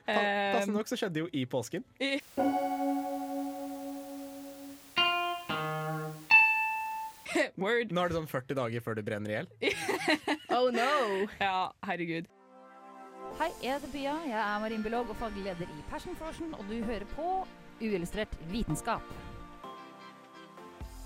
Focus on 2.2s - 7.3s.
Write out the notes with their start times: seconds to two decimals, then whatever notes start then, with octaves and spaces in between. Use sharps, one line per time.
2.37 C#4 F#5
4.98 F4
5.50 D#3
6.31 A5